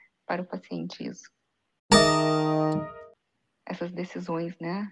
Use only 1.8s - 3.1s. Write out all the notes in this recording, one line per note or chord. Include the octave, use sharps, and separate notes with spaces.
D#3 G#4 A#4 D#5 E5 A5 D#6